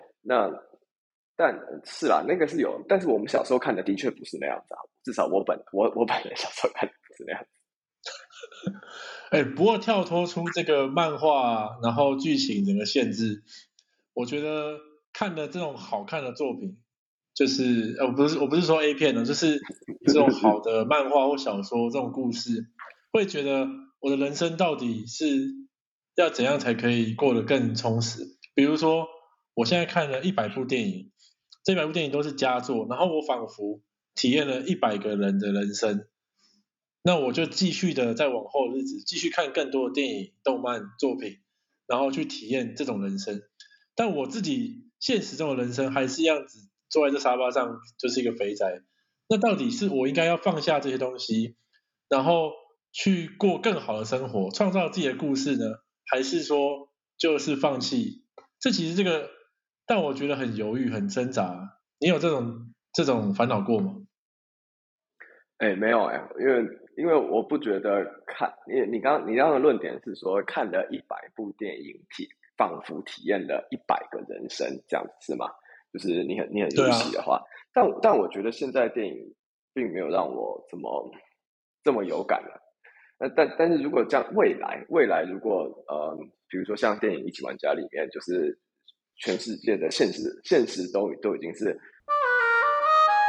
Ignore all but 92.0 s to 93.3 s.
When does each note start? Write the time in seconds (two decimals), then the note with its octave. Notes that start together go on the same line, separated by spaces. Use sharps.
92.09 D5
92.24 B4
92.40 A#4
92.62 D5
92.81 D5
92.86 D#5
93.08 G#5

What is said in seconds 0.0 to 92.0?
那。但是啦，那个是有，但是我们小时候看的的确不是那样子啊。至少我本我我本人小时候看的不是那样子。哎，不过跳脱出这个漫画，然后剧情整个限制，我觉得看的这种好看的作品，就是呃，不是我不是说 A 片呢，就是 这种好的漫画或小说这种故事，会觉得我的人生到底是要怎样才可以过得更充实？比如说，我现在看了一百部电影。这百部电影都是佳作，然后我仿佛体验了一百个人的人生，那我就继续的在往后日子继续看更多的电影、动漫作品，然后去体验这种人生。但我自己现实中的人生还是样子，坐在这沙发上就是一个肥宅。那到底是我应该要放下这些东西，然后去过更好的生活，创造自己的故事呢，还是说就是放弃？这其实这个。但我觉得很犹豫，很挣扎。你有这种这种烦恼过吗？哎，没有哎，因为因为我不觉得看你你刚你刚刚的论点是说看了一百部电影体仿佛体验了一百个人生这样子是吗？就是你很你很入戏的话，但但我觉得现在电影并没有让我这么这么有感了。那但但是如果这样未来未来如果呃比如说像电影《一级玩家》里面，就是全世界的现实现实都都已经是